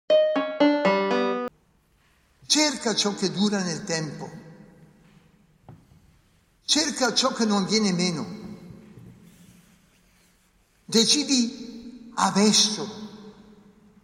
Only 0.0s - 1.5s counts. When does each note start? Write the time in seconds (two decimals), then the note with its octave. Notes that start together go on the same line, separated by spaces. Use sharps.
0.10 D#5
0.36 C#4
0.60 D4
0.85 G3
1.11 B3